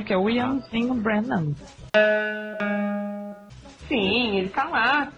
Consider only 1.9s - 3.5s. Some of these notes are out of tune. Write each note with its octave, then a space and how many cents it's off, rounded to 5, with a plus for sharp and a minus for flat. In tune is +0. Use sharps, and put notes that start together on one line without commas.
G#3 +35
G#3 -30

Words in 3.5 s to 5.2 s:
Sim, ele tá lá.